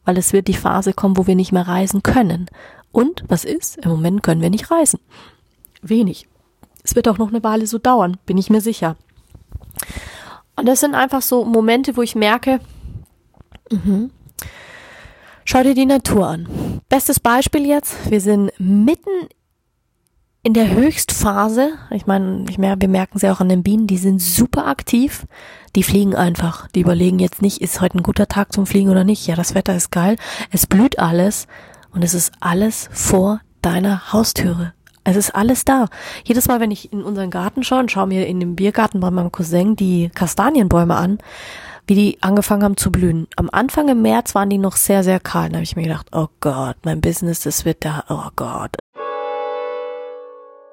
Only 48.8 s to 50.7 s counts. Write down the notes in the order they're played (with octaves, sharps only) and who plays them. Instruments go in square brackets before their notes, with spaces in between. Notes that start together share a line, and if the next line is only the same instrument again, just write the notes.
[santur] D4 C#5 G#5 [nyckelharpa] A4 B4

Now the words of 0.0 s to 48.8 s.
weil es wird die Phase kommen, wo wir nicht mehr reisen können Und was ist? Im Moment können wir nicht reisen. Wenig. Es wird auch noch eine Weile so dauern, bin ich mir sicher. Und das sind einfach so Momente, wo ich merke, mh, schau dir die Natur an. Bestes Beispiel jetzt, wir sind mitten in der Höchstphase, ich meine, wir merken ja auch an den Bienen, die sind super aktiv, die fliegen einfach, die überlegen jetzt nicht, ist heute ein guter Tag zum Fliegen oder nicht, ja, das Wetter ist geil, es blüht alles und es ist alles vor deiner Haustüre. Es ist alles da. Jedes Mal, wenn ich in unseren Garten schaue und schaue mir in dem Biergarten bei meinem Cousin die Kastanienbäume an, wie die angefangen haben zu blühen. Am Anfang im März waren die noch sehr, sehr kahl. Da habe ich mir gedacht, oh Gott, mein Business, das wird da, oh Gott.